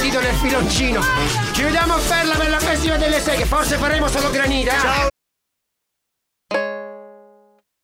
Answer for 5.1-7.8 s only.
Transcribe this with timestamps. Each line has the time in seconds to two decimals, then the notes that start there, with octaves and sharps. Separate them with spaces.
6.51 G#3 C#5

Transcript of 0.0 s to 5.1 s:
dito nel filoncino! Ci vediamo a Ferla per la festival delle seghe, forse faremo solo granite! eh? Ciao,